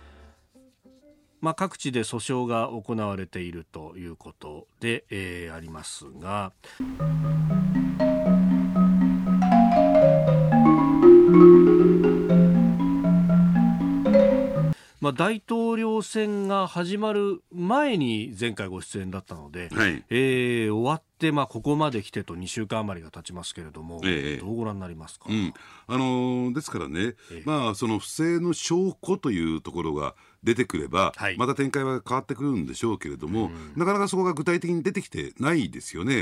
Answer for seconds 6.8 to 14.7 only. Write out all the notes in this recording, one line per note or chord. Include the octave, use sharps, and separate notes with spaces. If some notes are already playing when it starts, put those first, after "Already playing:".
Already playing: C4
D#3
D#3
F#3
C4
C4 D#5
F#3
C4
F#3
C4
F#3
F#5
A#3 F5
F5
C#4 D#5
D#5
D#3 C#5
D#3 C5
A#3
D#4
C#4
C4 F4
F3
D#4
F4
C4
G#4
F3 F#4
C4 G#4
F3 C5
A#3
C#4
F3
F3
A#3
C#4
G#3 C5
C#5
C5
C4
D#3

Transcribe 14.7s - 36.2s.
まあ、大統領選が始まる前に前回ご出演だったので、はい、えー、終わっ、まあ、ここまで来てと2週間余りが経ちますけれども、ええ、どうご覧になりますか、うん、あのー、ですからね、え、まあ、その不正の証拠というところが出てくれば、はい、また展開は変わってくるんでしょうけれども、うん、なかなかそこが具体的に出てきてないですよね。